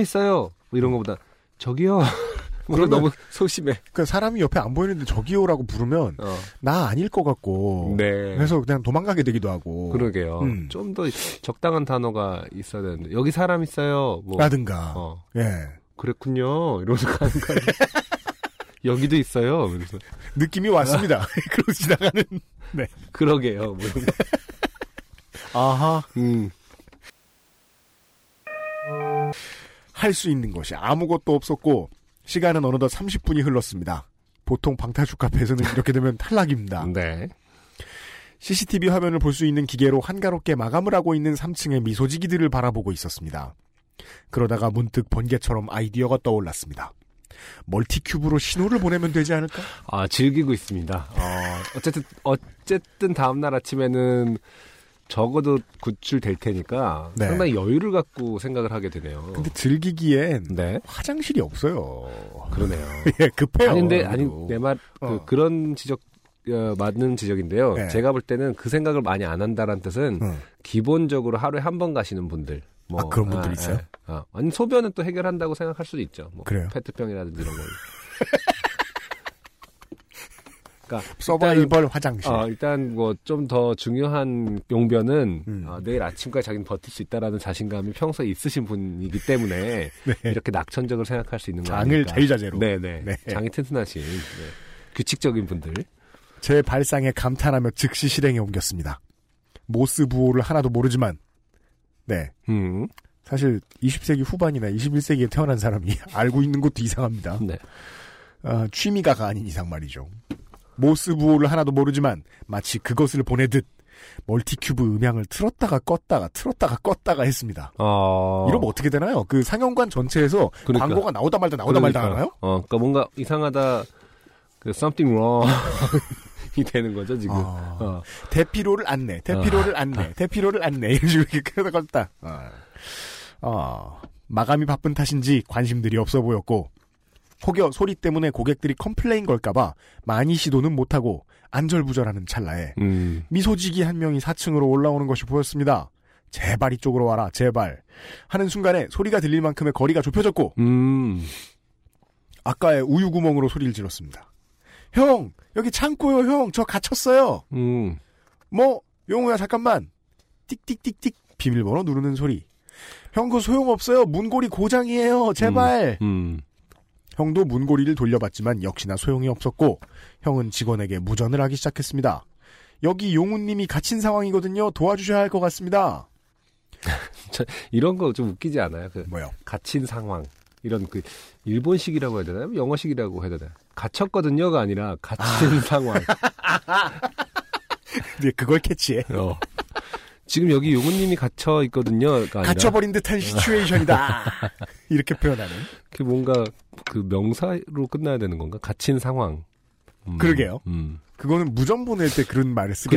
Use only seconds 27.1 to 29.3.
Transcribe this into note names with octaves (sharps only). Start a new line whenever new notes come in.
D#5
D3
G5